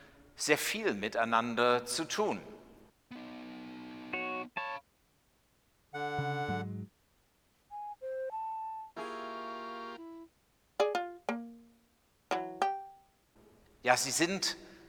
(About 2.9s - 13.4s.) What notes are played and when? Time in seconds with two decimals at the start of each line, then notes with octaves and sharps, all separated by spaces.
3.11 B3 D#4
4.13 F#4 C#5
4.57 C#5 F5 A5 B5
5.94 D3 F#5
6.18 C#3
6.48 G#2 F#3 G#3
7.71 G#5
8.01 C5
8.31 A5
8.97 A#3 E4 F4 G4 G#4 C#6
9.97 E4
10.80 G#4 D5
10.95 F4
11.29 A#3
12.31 E3 F#3
12.62 G4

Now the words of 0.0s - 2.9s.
sehr viel miteinander zu tun.